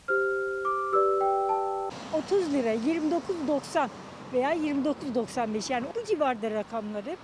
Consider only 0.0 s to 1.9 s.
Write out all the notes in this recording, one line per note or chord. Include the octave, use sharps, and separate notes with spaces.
G4 C5 F6
D6
G4 B4 D5 E6
G5
A5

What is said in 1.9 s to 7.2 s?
30 lira, 29.90 veya 29.95 yani bu civarda rakamları.